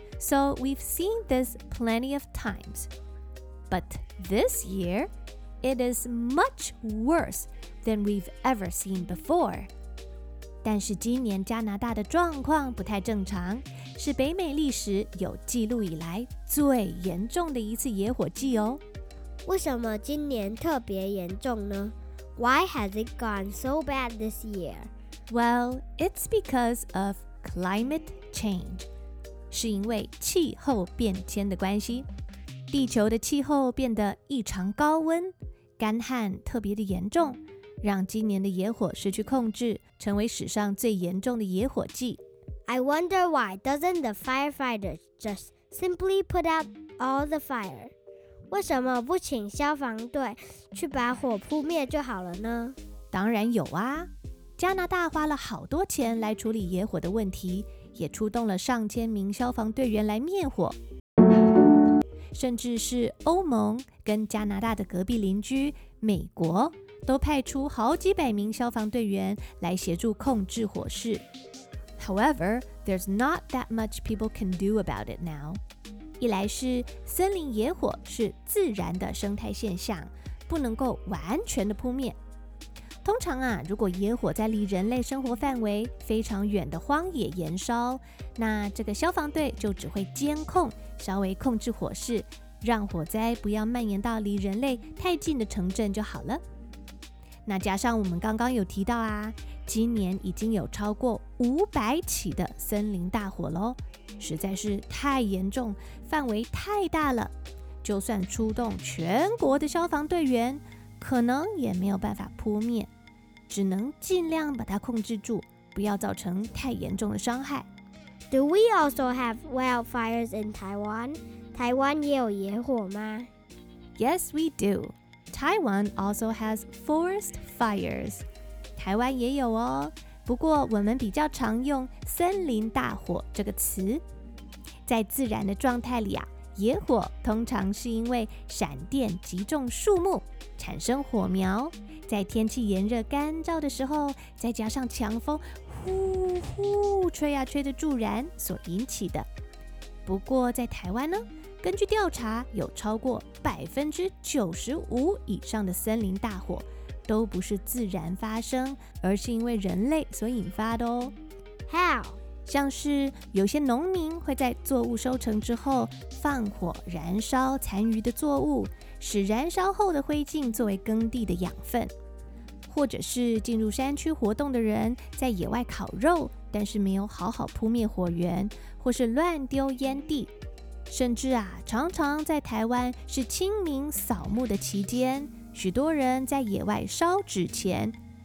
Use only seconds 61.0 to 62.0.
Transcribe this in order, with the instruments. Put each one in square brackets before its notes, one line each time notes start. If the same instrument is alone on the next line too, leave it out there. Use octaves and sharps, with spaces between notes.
[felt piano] F#3 A3
D4 F#4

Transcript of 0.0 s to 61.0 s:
So we've seen this plenty of times. But this year, it is much worse than we've ever seen before. 但是今年加拿大的状况不太正常，是北美历史有记录以来最严重的一次野火季哦。为什么今年特别严重呢？Why has it gone so bad this year? Well, it's because of climate change. 是因为气候变迁的关系，地球的气候变得异常高温，干旱特别的严重，让今年的野火失去控制，成为史上最严重的野火季。I wonder why doesn't the firefighters just simply put out all the fire? 为什么不请消防队去把火扑灭就好了呢？当然有啊。加拿大花了好多钱来处理野火的问题，也出动了上千名消防队员来灭火，